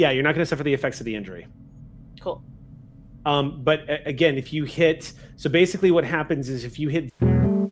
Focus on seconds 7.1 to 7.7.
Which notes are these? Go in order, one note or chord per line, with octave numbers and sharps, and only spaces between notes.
E1 E2 B2 F#3 G#3
G3 A3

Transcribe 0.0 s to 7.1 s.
Yeah, you're not going to suffer the effects of the injury. Cool. Um, but a- again, if you hit, so basically what happens is if you hit